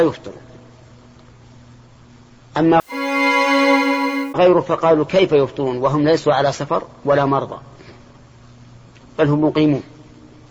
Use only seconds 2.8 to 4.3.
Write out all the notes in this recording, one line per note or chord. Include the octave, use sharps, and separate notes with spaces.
C#4 B4 C#5 C7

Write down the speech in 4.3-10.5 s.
غيره فقالوا كيف يفطرون؟ وهم ليسوا على سفر ولا مرضى بل هم مقيمون.